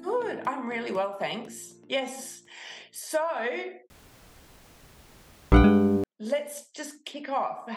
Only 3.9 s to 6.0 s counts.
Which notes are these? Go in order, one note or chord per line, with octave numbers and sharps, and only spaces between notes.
A#1 G2 F#5 G5
G#3